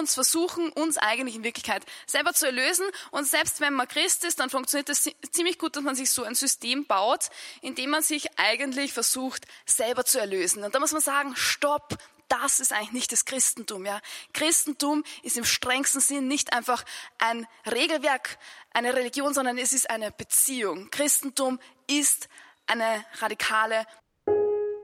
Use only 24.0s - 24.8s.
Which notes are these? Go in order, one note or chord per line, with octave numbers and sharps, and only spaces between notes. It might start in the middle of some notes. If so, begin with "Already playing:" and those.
G#4